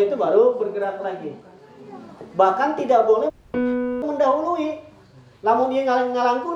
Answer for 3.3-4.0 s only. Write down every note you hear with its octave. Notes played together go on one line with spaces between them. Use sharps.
B3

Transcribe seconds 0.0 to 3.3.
itu baru bergerak lagi bahkan tidak boleh